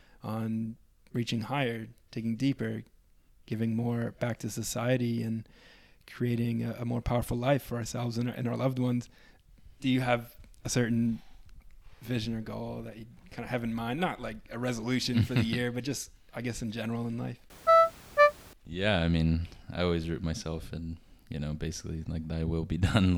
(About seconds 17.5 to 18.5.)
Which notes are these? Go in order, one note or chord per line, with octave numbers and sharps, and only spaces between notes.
E5
D5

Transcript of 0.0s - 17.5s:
on reaching higher, digging deeper, giving more back to society, and creating a, a more powerful life for ourselves and our, and our loved ones. Do you have a certain vision or goal that you kind of have in mind? Not like a resolution for the year, but just I guess in general in life.